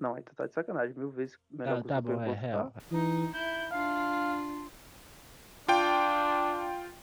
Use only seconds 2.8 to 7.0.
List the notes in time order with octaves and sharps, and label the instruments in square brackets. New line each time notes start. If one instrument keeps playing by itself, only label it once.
[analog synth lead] E3 [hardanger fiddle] D#4
[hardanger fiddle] E4 [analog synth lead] G6
[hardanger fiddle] D4 F4 [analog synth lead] F5
[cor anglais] D4 [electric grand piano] F4 G5